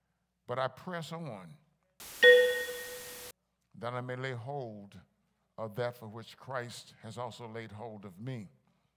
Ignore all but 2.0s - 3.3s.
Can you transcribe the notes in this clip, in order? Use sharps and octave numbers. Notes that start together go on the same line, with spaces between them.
B4 A#6